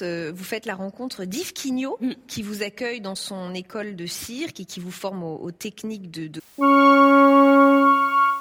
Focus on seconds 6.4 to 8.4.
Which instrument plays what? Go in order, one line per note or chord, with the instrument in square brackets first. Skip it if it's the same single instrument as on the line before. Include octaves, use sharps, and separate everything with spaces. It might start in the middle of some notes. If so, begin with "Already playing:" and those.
[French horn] C#4 [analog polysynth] C#6 F6